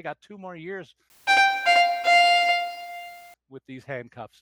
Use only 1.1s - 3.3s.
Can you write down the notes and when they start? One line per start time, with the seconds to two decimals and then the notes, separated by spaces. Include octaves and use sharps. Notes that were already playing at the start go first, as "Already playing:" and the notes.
1.28 G5
1.66 F5
2.05 F5